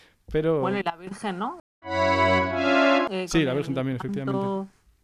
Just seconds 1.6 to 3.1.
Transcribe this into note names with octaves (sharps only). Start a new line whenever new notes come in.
F#2 E4 C#5 F#5 B5
C#4 D4 F4 E5 F5 G#5